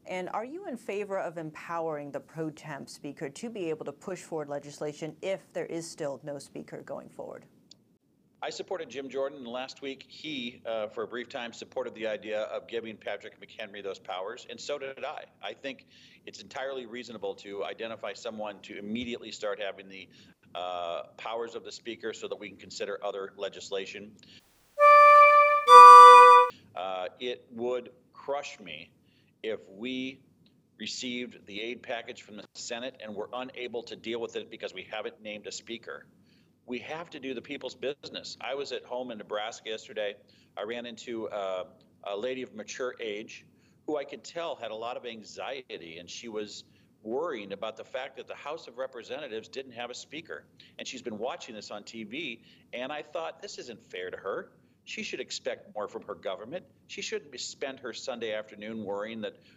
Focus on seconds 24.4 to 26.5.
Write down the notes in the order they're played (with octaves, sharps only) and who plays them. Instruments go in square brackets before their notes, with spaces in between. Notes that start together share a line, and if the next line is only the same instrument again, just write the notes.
[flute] D5
[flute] B4 [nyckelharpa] D6